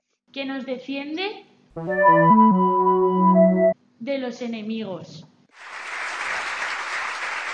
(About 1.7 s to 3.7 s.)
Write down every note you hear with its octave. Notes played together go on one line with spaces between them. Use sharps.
E3
F#3 D5
B5
E3
B5
A3 B5
F#3 B5
F#4
B5
B5
E4
E5
E4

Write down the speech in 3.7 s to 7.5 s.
de los enemigos.